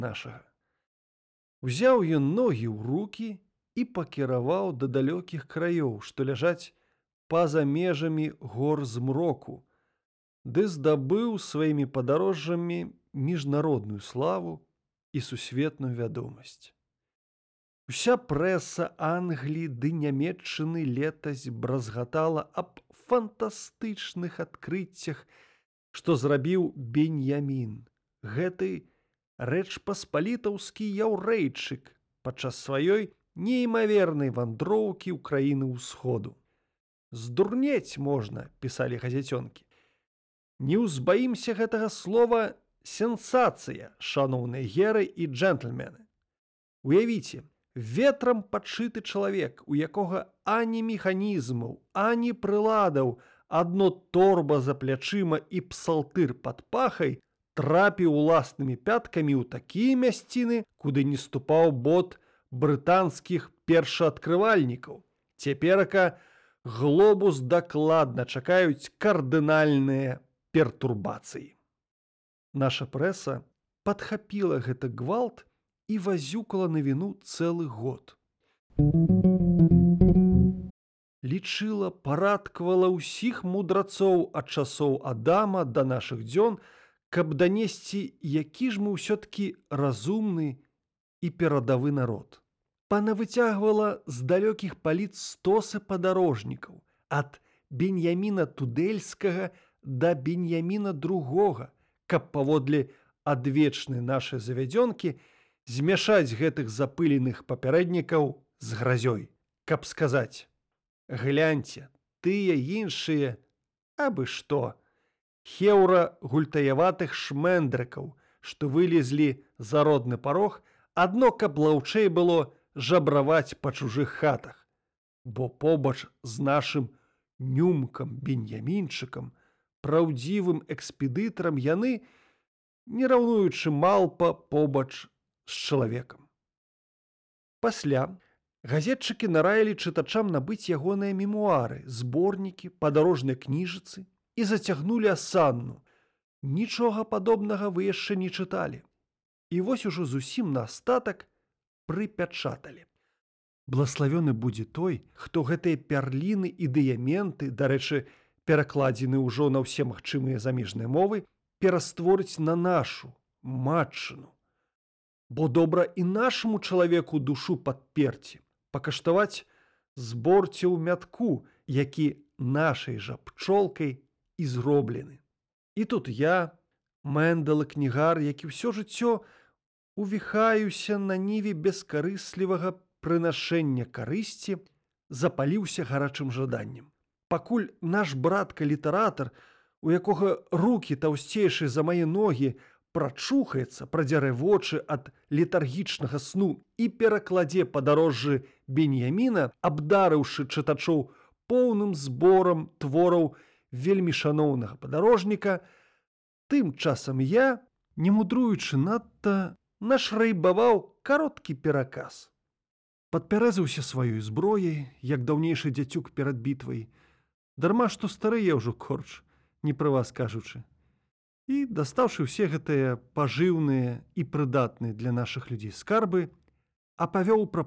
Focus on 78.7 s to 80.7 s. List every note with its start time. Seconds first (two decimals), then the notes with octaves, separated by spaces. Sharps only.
78.78 A#1 D3
78.94 E3
79.09 G#2 F#3
79.24 F#3
79.40 F1 F3
79.59 E3
79.70 E2 C3 F3
80.01 F1 F#3
80.08 F3
80.15 F#3
80.32 E2 C3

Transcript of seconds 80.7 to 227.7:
Лічыла, парадкавала ўсіх мудрацоў ад часоў Адама да нашых дзён, каб данесці, які ж мы ўсё-ткі разумны і перадавы народ. Пана выцягвала з далёкіх паліц стосы падарожнікаў, ад беньяміна тудэльскага да беньяміна другога, каб паводле адвечнай нашай завядзёнкі, змяшаць гэтых запыленых папярэднікаў з гразёй, каб сказаць: Гляньце, тыя іншыя, абы што, Хеўра гультаяватых шмэндрыкаў, што вылезлі за родны парог, адно каб лаўчэй было жабраваць па чужых хатах, бо побач з нашым нюмкам беньямінчыкам, праўдзівым экспедытарам яны, не раўнуючы малпа побач з чалавекам. Пасля газетчыкі нараілі чытачам набыць ягоныя мемуары, зборнікі, падарожныя кніжыцы і зацягнулі асанну. Нічога падобнага вы яшчэ не чыталі. І вось ужо зусім на астатак прыпячаталі. Блаславёны будзе той, хто гэтыя пярліны і дыяменты, дарэчы, перакладзены ўжо на ўсе магчымыя замежныя мовы, перастворыць на нашу матчыну бо добра і нашаму чалавеку душу падперці, пакаштаваць зборце ў мятку, які нашай жа пчолкай і зроблены. І тут я, мэндалы кнігар, які ўсё жыццё увіхаюся на ніве бескарыслівага прынашэння карысці, запаліўся гарачым жаданнем. Пакуль наш братка літаратар у якога руки таўсцейшыя за мае ногі, прачухаецца, прадзярэ вочы ад летаргічнага сну і перакладзе падарожжы Беньяміна, абдарыўшы чытачоў поўным зборам твораў вельмі шаноўнага падарожніка, тым часам я, не мудруючы надта, нашрайбаваў кароткі пераказ. Падпярэзаўся сваёй зброяй, як даўнейшы дзяцюк перад бітвай. Дарма што старые ўжо корч, не пра вас кажучы і дастаўшы ўсе гэтыя пажыўныя і прыдатныя для нашых людзей скарбы, апавёў пра